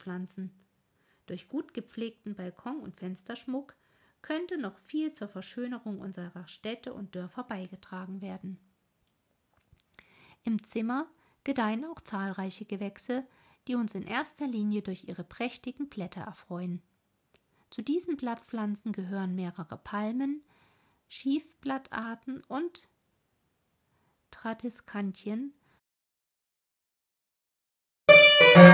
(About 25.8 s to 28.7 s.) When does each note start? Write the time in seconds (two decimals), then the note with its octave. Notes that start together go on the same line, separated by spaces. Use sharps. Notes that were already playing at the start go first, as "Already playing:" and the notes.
28.09 D5
28.41 B4
28.55 F3